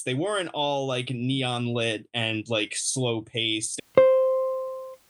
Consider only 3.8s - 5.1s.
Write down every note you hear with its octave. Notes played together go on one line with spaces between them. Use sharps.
C5